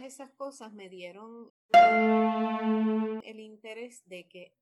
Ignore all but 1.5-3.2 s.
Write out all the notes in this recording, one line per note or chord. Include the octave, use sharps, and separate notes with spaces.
A3 F5